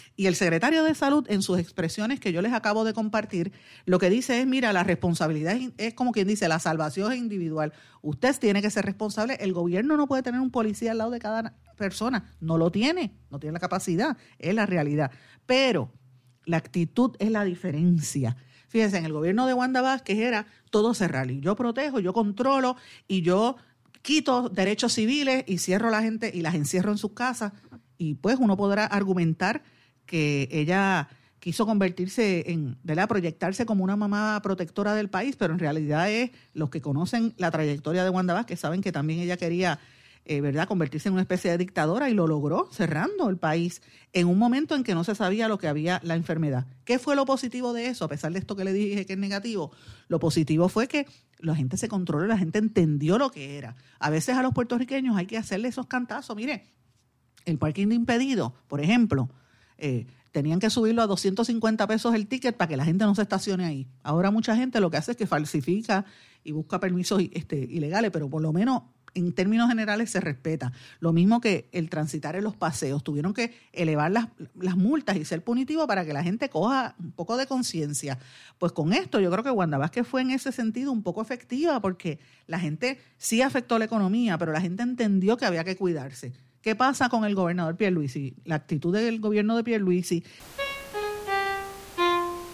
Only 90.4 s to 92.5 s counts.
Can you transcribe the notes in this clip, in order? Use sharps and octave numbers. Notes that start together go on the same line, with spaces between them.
C#5
G#4
G4
F4